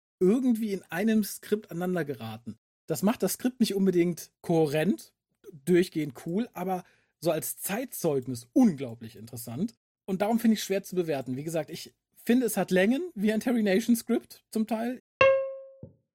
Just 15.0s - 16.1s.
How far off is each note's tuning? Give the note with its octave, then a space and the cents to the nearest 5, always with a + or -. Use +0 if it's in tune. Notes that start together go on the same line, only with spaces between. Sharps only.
C5 +45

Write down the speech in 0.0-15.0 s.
irgendwie in einem Skript aneinander geraten. Das macht das Skript nicht unbedingt kohärent, durchgehend cool, aber so als Zeitzeugnis unglaublich interessant. Und darum finde ich schwer zu bewerten. Wie gesagt, ich finde, es hat Längen wie ein Terry Nation Skript zum Teil.